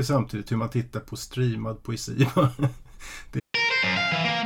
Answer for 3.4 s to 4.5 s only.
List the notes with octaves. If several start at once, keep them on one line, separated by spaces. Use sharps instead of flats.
A#4
C5
F#2
F5
E3
A#3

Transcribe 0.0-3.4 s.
ju samtidigt hur man tittar på streamad poesi. det